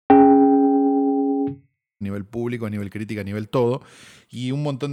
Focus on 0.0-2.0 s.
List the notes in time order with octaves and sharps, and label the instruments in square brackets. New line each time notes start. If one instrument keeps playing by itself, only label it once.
[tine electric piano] C#4 G#4 G5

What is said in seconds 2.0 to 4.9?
nivel público, a nivel crítica, a nivel todo, y un montón